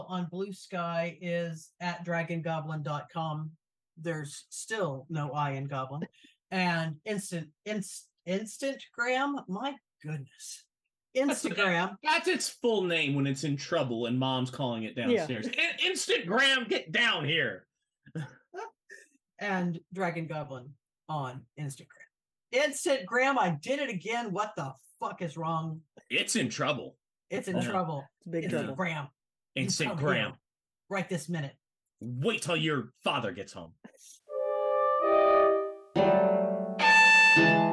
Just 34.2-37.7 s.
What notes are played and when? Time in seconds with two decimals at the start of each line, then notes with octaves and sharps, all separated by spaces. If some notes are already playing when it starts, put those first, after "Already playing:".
34.30 G#4 C5 D5
35.02 E4 G4 D5 D#5
35.96 F#3 G3 A3
36.79 A5
37.36 E3 G#3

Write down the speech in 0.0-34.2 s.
on Blue Sky is at dragongoblin.com. There's still no I in Goblin and instant inst, instantgram my goodness instagram That's its full name when it's in trouble and mom's calling it downstairs. In- Instagram, get down here. and dragon goblin on instagram instantgram i did it again what the fuck is wrong It's in trouble. it's in Yeah. trouble It's big trouble. instagram You come here Instagram. right this minute Wait till your father gets home.